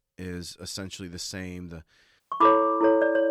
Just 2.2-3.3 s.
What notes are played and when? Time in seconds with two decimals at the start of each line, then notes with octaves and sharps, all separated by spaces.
2.32 C#6
2.40 E4 A4 C#5 B5 D6
2.81 E4 A4 C#5
3.02 D5
3.15 C#5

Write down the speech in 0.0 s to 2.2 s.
is essentially the same. The